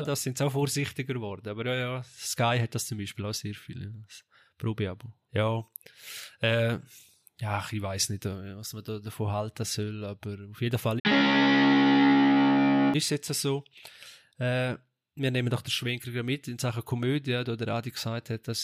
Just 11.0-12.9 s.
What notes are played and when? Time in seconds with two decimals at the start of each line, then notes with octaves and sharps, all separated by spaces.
11.06 G#3 C#4